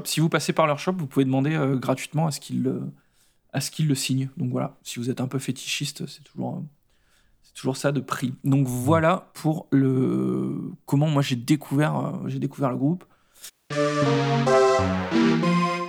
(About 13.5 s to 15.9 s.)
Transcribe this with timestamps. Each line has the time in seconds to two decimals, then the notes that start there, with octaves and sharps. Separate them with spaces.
13.70 D3 D5
14.02 C#3 A#3
14.46 G4 C5 E5
14.78 F#2
15.11 E3 G3 A#3
15.42 F3 C6 D#7